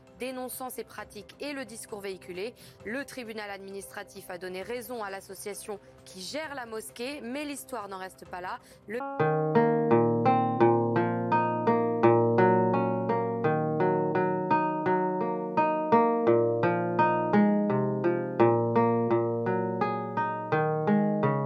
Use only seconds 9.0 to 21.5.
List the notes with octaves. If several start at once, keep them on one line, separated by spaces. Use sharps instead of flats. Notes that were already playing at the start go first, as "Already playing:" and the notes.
Already playing: C#4
D#3
A#3
A#2
C4
A#2
F3
D#4
A#3
A#2
F#3
C#4
A#3
D#3
F#3
F#3
D#4
F#3
A#3
D#4
A#3
A#2
F3
D#4
G#3
C3
F3
A#2
A#3
A#2
F#3
G#4
D#4
D#3
G#3
C#3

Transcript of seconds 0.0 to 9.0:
dénonçant ces pratiques et le discours véhiculé. Le tribunal administratif a donné raison à l'association qui gère la mosquée, mais l'histoire n'en reste pas là. Le